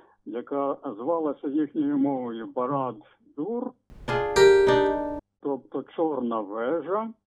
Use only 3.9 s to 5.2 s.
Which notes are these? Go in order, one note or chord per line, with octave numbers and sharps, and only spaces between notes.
D4 F4 G#4
G4 A#4
D4 D#4